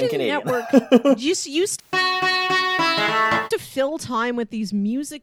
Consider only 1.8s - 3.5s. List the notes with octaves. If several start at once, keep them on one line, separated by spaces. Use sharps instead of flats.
F#4
F#4
F#4
E4
G#3
A3
A2